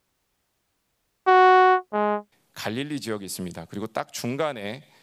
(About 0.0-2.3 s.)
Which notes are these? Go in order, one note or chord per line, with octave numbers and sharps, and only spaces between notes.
F#4
G#3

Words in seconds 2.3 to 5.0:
갈릴리 지역이 있습니다. 그리고 딱 중간에